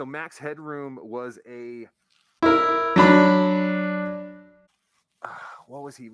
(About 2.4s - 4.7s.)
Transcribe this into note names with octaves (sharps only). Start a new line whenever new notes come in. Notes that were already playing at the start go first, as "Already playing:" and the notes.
E4 A#4
F#3 D4 B5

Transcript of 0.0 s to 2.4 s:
So Max Headroom was a